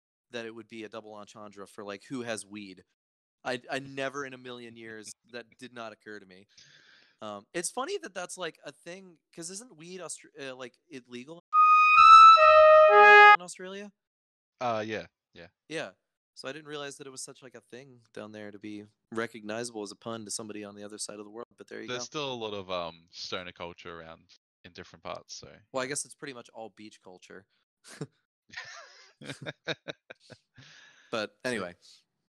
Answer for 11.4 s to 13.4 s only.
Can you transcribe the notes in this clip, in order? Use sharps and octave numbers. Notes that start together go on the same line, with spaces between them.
D#6
E6
D#5
G#4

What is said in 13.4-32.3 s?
in Australia? Uh, yeah. Yeah. Yeah. So I didn't realize that it was such like a thing down there to be recognizable as a pun to somebody on the other side of the world. But there you There's go. There's still a lot of um stoner culture around in different parts. So Well, I guess it's pretty much all beach culture. But anyway,